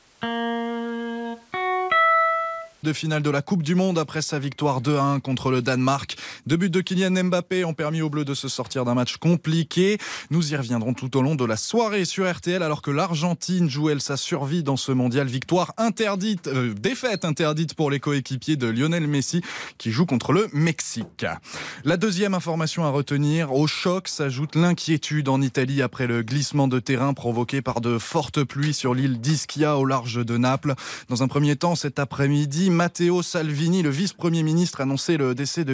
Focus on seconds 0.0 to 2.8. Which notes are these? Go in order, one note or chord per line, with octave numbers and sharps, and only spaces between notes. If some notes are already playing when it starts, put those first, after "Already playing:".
A#3
F#4
E5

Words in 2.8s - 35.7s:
de finale de la Coupe du Monde après sa victoire 2-1 contre le Danemark. Deux buts de Kylian Mbappé ont permis aux Bleus de se sortir d'un match compliqué. Nous y reviendrons tout au long de la soirée sur RTL alors que l'Argentine joue elle sa survie dans ce mondial? Victoire interdite, euh, défaite interdite pour les coéquipiers de Lionel Messi qui joue contre le Mexique. La deuxième information à retenir, au choc s'ajoute l'inquiétude en Italie après le glissement de terrain provoqué par de fortes pluie sur l'île d'Ischia au large de Naples. Dans un premier temps, cet après-midi, Matteo Salvini, le vice-premier ministre, annonçait le décès de